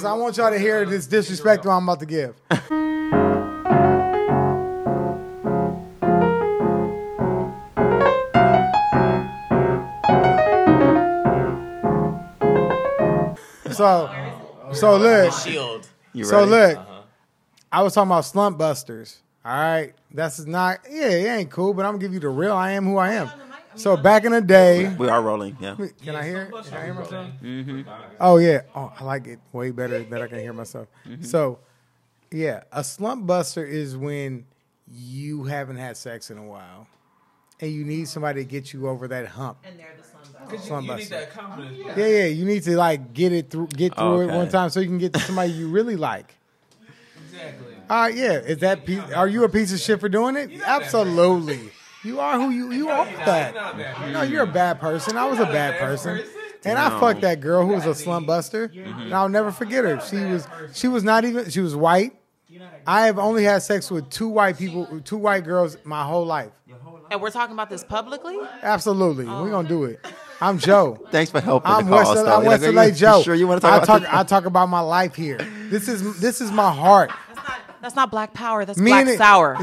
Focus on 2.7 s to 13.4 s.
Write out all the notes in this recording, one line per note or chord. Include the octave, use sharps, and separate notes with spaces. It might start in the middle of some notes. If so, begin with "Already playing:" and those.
Already playing: D#4
F#1 F#2 C#3 G#3
F#4
F#1 F#2 C#3 G#3 F4
F#4
F#4
G#4
F#1 F#2 C#3 G#3 F#4
F2 C#3 F3 G#3
F2 C#3 F3 G#3
F2 C#3 F3 G#3 F4
A#4
G#4
F2 C#3 F3 G#3
C2 C3 F#3
C2 C3 F#3 G#4
A#4
C#5
C5
C2 C3 F#3 F5
F#5
G#5
C2 C3 F#3
C#2 C3 F#3
G#5
C#2 C3 F#3 F#5
F#5
D#5
G#4
F#4
C#2 C3 F#3 D#4
C#4
D#4
F4
C#2 C3 F#3
D#2 C#3 F3 G#3
D#2 C#3 F3 G#3 G#4
C5
C5
C#5
D#2 C#3 F3 G#3 D#5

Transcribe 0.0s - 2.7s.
I want y'all to hear this disrespect I'm about to give.